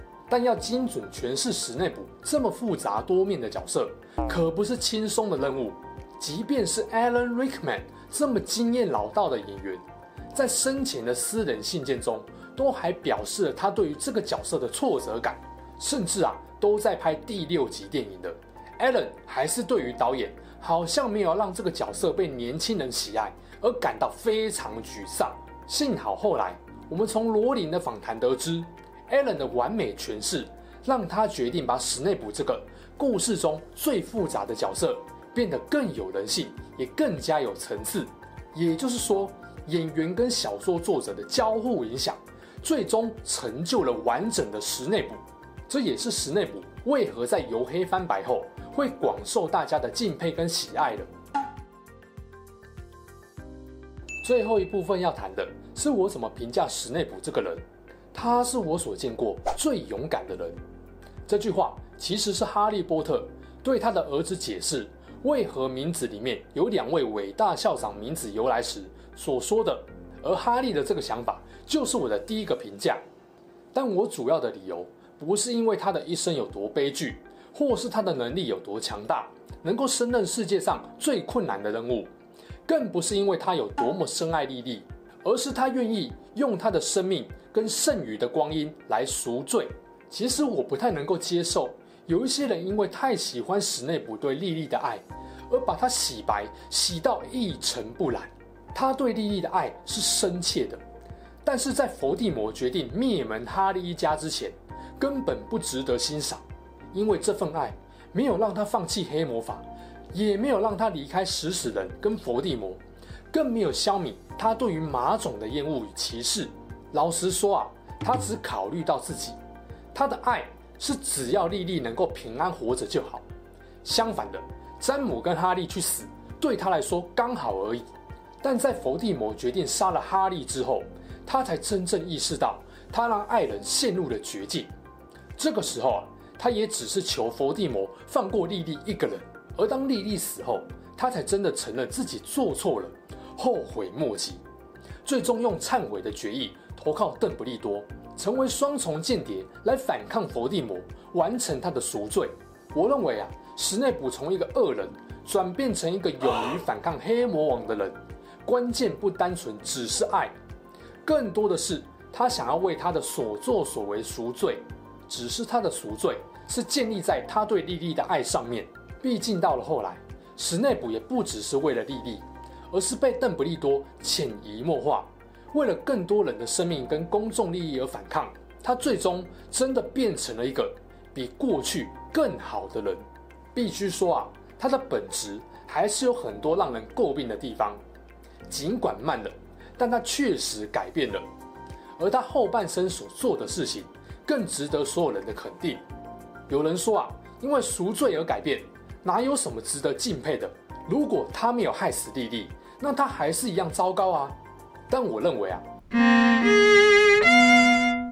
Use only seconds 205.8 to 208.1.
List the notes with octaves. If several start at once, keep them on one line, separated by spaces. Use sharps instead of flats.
A#3 C4
G#4
B3 F5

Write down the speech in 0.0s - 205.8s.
但要精准诠释史内普这么复杂多面的角色，可不是轻松的任务。即便是 Alan Rickman 这么经验老道的演员，在生前的私人信件中，都还表示了他对于这个角色的挫折感，甚至啊，都在拍第六集电影的 Alan 还是对于导演好像没有让这个角色被年轻人喜爱而感到非常沮丧。幸好后来，我们从罗琳的访谈得知，Alan 的完美诠释，让他决定把史内普这个故事中最复杂的角色变得更有人性，也更加有层次。也就是说，演员跟小说作者的交互影响，最终成就了完整的史内普。这也是史内普为何在由黑翻白后会广受大家的敬佩跟喜爱的。最后一部分要谈的是我怎么评价史内普这个人。他是我所见过最勇敢的人。这句话其实是哈利波特对他的儿子解释为何名字里面有两位伟大校长名字由来时所说的。而哈利的这个想法就是我的第一个评价。但我主要的理由不是因为他的一生有多悲剧，或是他的能力有多强大，能够胜任世界上最困难的任务。更不是因为他有多么深爱莉莉，而是他愿意用他的生命跟剩余的光阴来赎罪。其实我不太能够接受，有一些人因为太喜欢史内普对莉莉的爱，而把他洗白，洗到一尘不染。他对莉莉的爱是深切的，但是在佛地魔决定灭门哈利一家之前，根本不值得欣赏，因为这份爱没有让他放弃黑魔法。也没有让他离开食死人跟佛地魔，更没有消弭他对于马种的厌恶与歧视。老实说啊，他只考虑到自己，他的爱是只要莉莉能够平安活着就好。相反的，詹姆跟哈利去死，对他来说刚好而已。但在伏地魔决定杀了哈利之后，他才真正意识到，他让爱人陷入了绝境。这个时候啊，他也只是求伏地魔放过莉莉一个人。而当莉莉死后，他才真的承认自己做错了，后悔莫及，最终用忏悔的决议投靠邓布利多，成为双重间谍来反抗佛地魔，完成他的赎罪。我认为啊，史内普从一个恶人转变成一个勇于反抗黑魔王的人，关键不单纯只是爱，更多的是他想要为他的所作所为赎罪。只是他的赎罪是建立在他对莉莉的爱上面。毕竟到了后来，史内普也不只是为了利益，而是被邓布利多潜移默化，为了更多人的生命跟公众利益而反抗。他最终真的变成了一个比过去更好的人。必须说啊，他的本质还是有很多让人诟病的地方，尽管慢了，但他确实改变了。而他后半生所做的事情，更值得所有人的肯定。有人说啊，因为赎罪而改变，哪有什么值得敬佩的？如果他没有害死莉莉，那他还是一样糟糕啊。但我认为啊，